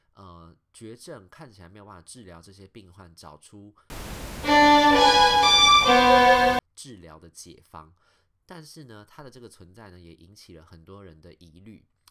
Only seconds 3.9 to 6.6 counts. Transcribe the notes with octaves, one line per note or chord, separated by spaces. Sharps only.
D4 D5
B4 G#5
D6
B3 C5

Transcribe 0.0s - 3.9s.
呃绝症看起来没有办法治疗这些病患找出